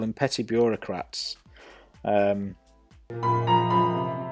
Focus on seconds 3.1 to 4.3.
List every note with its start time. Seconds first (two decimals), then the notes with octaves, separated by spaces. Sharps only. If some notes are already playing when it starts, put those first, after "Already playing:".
Already playing: A#2
3.23 A#2 B5
3.47 F3 A#5
3.70 F3 B5
3.94 C3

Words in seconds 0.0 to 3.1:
and petty bureaucrats. Um,